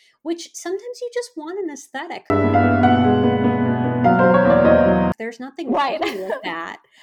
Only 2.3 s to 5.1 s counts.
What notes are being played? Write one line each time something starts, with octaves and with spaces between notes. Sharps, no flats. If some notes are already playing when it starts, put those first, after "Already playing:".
Already playing: G2 E3 G#3 E5
B3
F5
B3
B2 F#5
G#3
B3
B3
B2
B3
F#3 F5
F#3 C5
C#5
E2
D5
E2 D#5
F#3